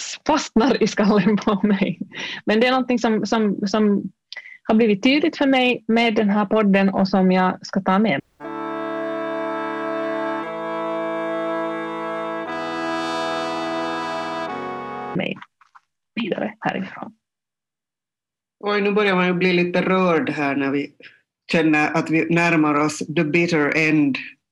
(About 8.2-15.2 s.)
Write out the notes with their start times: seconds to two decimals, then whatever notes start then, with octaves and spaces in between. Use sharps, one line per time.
8.40 D3 A3 E4
10.42 E3 A3 E4
12.44 G#2 E3 B3 E4
14.47 F#2 C#3 G#3 B3 F#4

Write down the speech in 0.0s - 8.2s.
fastnar i skallen på mig. Men det är någonting som, som, som har blivit tydligt för mig med den här podden och som jag ska ta med